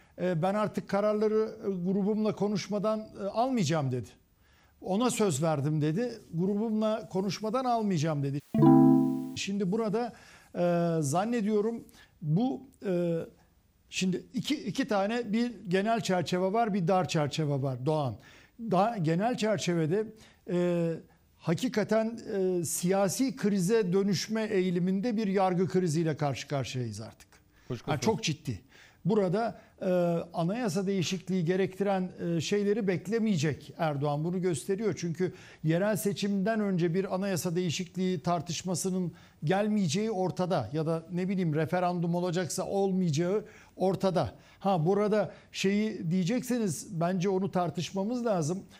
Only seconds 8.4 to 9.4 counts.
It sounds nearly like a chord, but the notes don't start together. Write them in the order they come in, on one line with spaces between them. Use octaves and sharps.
A3 D3 E4 C4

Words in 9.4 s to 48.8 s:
Şimdi burada e, zannediyorum bu e, şimdi iki, iki tane bir genel çerçeve var bir dar çerçeve var Doğan. Daha genel çerçevede e, hakikaten e, siyasi krize dönüşme eğiliminde bir yargı kriziyle karşı karşıyayız artık. Yani çok ciddi. Burada e, anayasa değişikliği gerektiren e, şeyleri beklemeyecek Erdoğan bunu gösteriyor. Çünkü yerel seçimden önce bir anayasa değişikliği tartışmasının gelmeyeceği ortada ya da ne bileyim referandum olacaksa olmayacağı ortada. Ha burada şeyi diyecekseniz bence onu tartışmamız lazım.